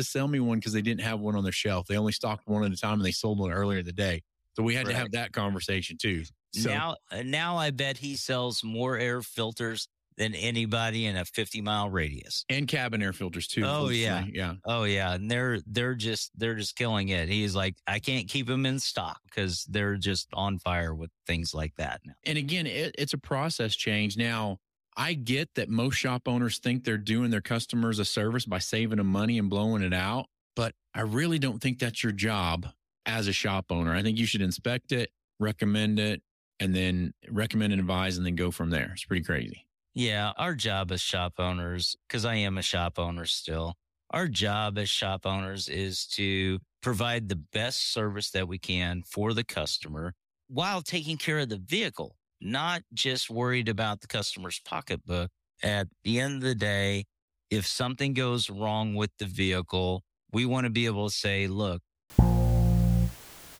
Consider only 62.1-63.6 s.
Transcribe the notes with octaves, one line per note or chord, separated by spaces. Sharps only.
A#1 F3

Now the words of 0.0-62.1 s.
to sell me one because they didn't have one on their shelf. They only stocked one at a time and they sold one earlier in the day. So we had to have that conversation too. So now, now I bet he sells more air filters than anybody in a 50 mile radius. and cabin air filters too. Oh, yeah. Yeah. Oh yeah, and they're they're just they're just killing it. He's like, I can't keep them in stock because they're just on fire with things like that now. And again, it, it's a process change. Now, I get that most shop owners think they're doing their customers a service by saving them money and blowing it out, but I really don't think that's your job as a shop owner. I think you should inspect it, recommend it, and then recommend and advise and then go from there. It's pretty crazy. Yeah, our job as shop owners, because I am a shop owner still, our job as shop owners is to provide the best service that we can for the customer while taking care of the vehicle, not just worried about the customer's pocketbook. At the end of the day, if something goes wrong with the vehicle, we want to be able to say, look,